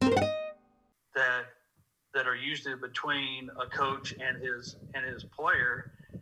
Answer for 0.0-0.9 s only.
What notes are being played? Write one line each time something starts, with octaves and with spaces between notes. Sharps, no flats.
C4
A#4
C5
F#5
D#5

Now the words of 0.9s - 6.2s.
that that are usually between a coach and his and his player.